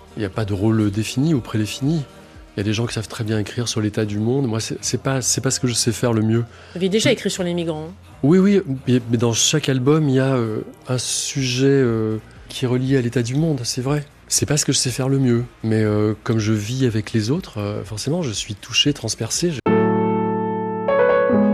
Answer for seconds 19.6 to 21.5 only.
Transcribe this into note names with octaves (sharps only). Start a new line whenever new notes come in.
A2 F#3 A3 A4
C#5
B4
C#5
G#3 B3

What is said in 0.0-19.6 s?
il n'y a pas de rôle défini ou prédéfini. Il y a des gens qui savent très bien écrire sur l'état du monde. Moi, c'est pas, c'est pas ce que je sais faire le mieux. Vous avez déjà écrit sur les migrants. Hein? Oui, oui, mais dans chaque album, il y a euh, un sujet euh, qui est relié à l'état du monde, c'est vrai. C'est pas ce que je sais faire le mieux, mais euh, comme je vis avec les autres, forcément, je suis touché, transpercé.